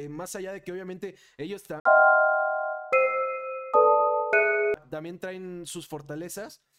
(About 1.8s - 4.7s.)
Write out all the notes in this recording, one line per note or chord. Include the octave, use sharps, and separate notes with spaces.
D#5 E5 F#5 G5 C6 F6
C5 E6 C7 D#7
A4 B4 D5 A5 D#6
G#4 E5 F#6 C#7 D#7